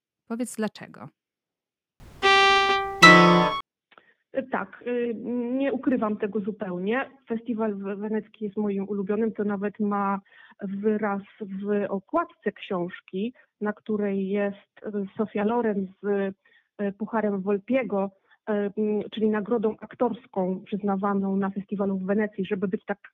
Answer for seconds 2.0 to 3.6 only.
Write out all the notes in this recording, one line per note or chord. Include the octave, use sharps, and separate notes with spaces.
G4
D3 F3 B3 D#4 C#6 E6 B6 E7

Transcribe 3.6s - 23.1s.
Tak, y, nie ukrywam tego zupełnie. Festiwal wenecki jest moim ulubionym, to nawet ma wyraz w okładce książki, na której jest Sofia Loren z y, Pucharem Volpiego, E, czyli nagrodą aktorską przyznawaną na festiwalu w Wenecji, żeby być tak